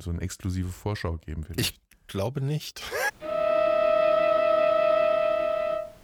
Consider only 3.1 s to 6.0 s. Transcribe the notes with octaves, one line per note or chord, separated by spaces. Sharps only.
D#5 E5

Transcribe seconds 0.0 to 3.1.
so eine exklusive Vorschau geben will. ich glaube nicht.